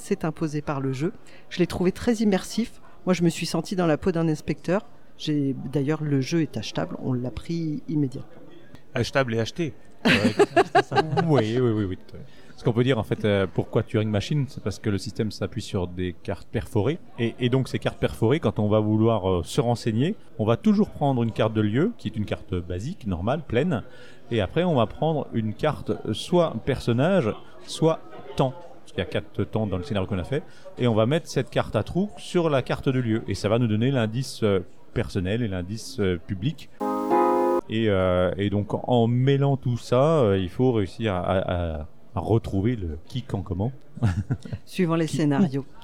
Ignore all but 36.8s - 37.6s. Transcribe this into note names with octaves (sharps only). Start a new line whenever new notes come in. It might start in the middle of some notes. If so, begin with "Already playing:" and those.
Already playing: G#3 C4 D#4 G#4
C4 F4 G#4 B4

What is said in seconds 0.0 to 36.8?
C'est imposé par le jeu. Je l'ai trouvé très immersif. Moi, je me suis senti dans la peau d'un inspecteur. J'ai d'ailleurs le jeu est achetable. On l'a pris immédiatement. Achetable et acheté. oui, oui, oui, oui. Ce qu'on peut dire en fait, euh, pourquoi Turing Machine, c'est parce que le système s'appuie sur des cartes perforées. Et, donc ces cartes perforées, quand on va vouloir euh, se renseigner, on va toujours prendre une carte de lieu, qui est une carte basique, normale, pleine. Et après, on va prendre une carte euh, soit personnage, soit temps. Parce qu'il y a quatre temps dans le scénario qu'on a fait. Et on va mettre cette carte à trous sur la carte de lieu. Et ça va nous donner l'indice euh, personnel et l'indice euh, public.